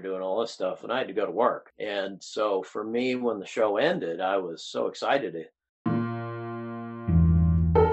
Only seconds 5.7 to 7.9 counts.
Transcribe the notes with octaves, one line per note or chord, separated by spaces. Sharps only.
A#2
G1 E2
A4 A#4